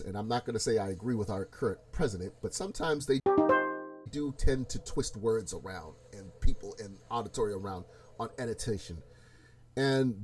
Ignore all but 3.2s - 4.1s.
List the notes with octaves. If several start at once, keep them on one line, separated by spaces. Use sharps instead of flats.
G4
D#4
C5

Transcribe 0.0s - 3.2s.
and I'm not going to say I agree with our current president, but sometimes they